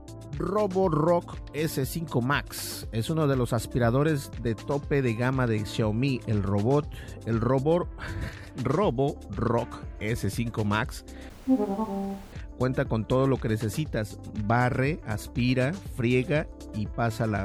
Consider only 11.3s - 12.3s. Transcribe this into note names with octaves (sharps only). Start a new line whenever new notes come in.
C4
G#3
G3
A3
G3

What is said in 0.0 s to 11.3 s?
Roborock S5 Max. Es uno de los aspiradores de tope de gama de Xiaomi. El robot, el robot Roborock S5 Max